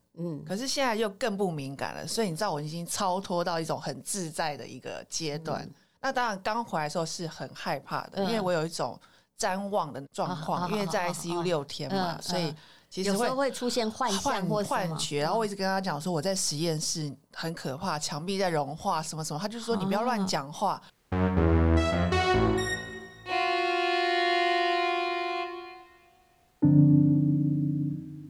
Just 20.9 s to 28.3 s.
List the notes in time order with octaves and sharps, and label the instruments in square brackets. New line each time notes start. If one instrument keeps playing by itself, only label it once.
[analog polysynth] F#2
E2
E5
F2
F#4
A1
A#6
[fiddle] F4 F#4
[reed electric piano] G2 D3 F3 C4 D4 D#4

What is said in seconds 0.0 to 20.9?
嗯，可是现在又更不敏感了，所以你知道我已经超脱到一种很自在的一个阶段。嗯、那当然刚回来的时候是很害怕的，嗯、因为我有一种 譫妄的状况，啊、因为在 ICU 六天嘛，嗯、所以 其实会有时候会出现幻幻幻觉。然后我一直跟他讲说我在实验室很可怕，墙壁在融化什么什么，他就说你不要乱讲话。